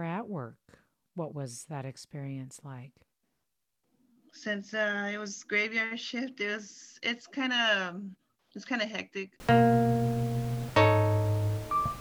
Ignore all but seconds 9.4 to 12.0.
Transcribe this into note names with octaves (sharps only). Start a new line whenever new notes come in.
B2 A#3
G#2 D#4 A4 C#5
D6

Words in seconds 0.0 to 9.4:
at work, what was that experience like? Since uh, it was graveyard shift, it was it's kind of it's kind of hectic.